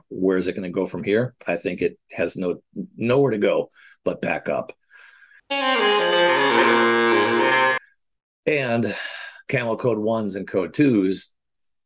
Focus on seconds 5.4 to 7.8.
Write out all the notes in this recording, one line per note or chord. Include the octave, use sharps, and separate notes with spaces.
C#4
C4
A#3
G#3
F3
F3
C3
C#3
A#2
C3
A#2
G#2
A#2
C3
C3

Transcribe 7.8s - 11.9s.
And camel code ones and code twos